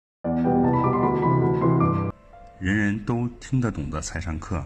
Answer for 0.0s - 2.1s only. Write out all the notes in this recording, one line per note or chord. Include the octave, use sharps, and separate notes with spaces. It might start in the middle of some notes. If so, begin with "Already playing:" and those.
E2 D5
B2 G3 B3 G5
C2 A5
B5
B2 G3 B3 D6
C6
D2 B5
C3 E3 B5
D2
C3 E3 C6
G2 D6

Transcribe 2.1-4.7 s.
人人都听得懂的财商课。